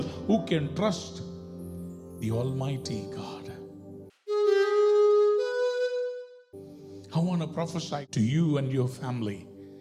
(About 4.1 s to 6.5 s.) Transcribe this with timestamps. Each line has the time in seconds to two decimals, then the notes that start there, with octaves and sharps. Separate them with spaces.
4.28 G#4
4.45 G4
4.64 G#4
5.37 B4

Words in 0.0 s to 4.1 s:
who can trust the Almighty God.